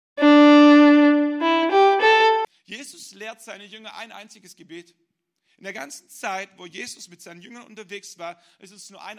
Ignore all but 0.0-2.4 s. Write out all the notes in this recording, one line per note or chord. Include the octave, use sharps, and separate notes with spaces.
D4
E4
G4
A4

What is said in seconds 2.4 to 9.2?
Jesus lehrt seine Jünger ein einziges Gebet. In der ganzen Zeit, wo Jesus mit seinen Jüngern unterwegs war, ist es nur ein